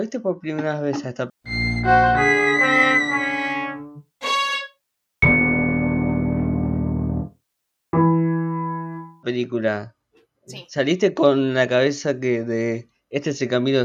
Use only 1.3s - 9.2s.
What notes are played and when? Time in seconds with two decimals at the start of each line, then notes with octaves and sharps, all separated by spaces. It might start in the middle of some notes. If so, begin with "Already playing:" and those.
1.48 A#1 C7
1.85 F#4 C5
2.17 D3 G#4 B6
2.60 C4
3.10 C#4
4.24 C#5
5.22 D#1 D3 B3 C#7
7.93 E3